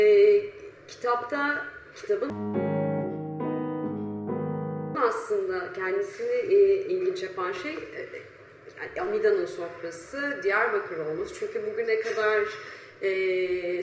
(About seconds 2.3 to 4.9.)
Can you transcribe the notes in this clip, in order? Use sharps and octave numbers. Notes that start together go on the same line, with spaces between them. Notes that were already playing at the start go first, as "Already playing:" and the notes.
Already playing: G#2
D#3 F#3 C#4
D#3
B3 D#4
G#2
D#3 F#3 B3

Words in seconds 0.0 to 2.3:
Kitapta kitabın